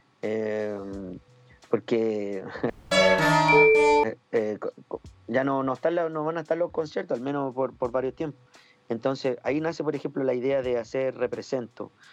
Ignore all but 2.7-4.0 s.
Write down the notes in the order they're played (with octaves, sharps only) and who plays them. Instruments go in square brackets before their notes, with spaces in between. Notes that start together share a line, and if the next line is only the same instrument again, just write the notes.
[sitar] F#2 C#5 E5
D#3 D4
[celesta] A4 D7
[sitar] D4